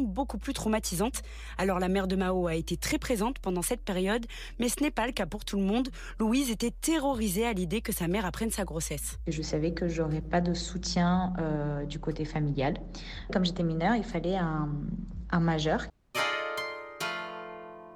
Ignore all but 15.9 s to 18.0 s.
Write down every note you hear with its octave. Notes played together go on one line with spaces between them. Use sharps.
D#4 F4 G#4 A4 D5 D#5
C6
F3 A3 F4 B4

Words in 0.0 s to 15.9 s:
beaucoup plus traumatisante. Alors la mère de Mao a été très présente pendant cette période, mais ce n'est pas le cas pour tout le monde. Louise était terrorisée à l'idée que sa mère apprenne sa grossesse. Je savais que j'aurais pas de soutien euh, du côté familial. Comme j'étais mineure, il fallait un, un majeur